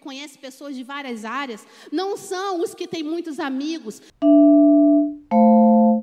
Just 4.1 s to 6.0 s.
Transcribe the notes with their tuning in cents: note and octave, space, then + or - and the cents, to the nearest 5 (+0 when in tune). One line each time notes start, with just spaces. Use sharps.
D4 +0 E5 +10
A3 +0 C5 +0 F5 +0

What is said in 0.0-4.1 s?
conhece pessoas de várias áreas. Não são os que têm muitos amigos.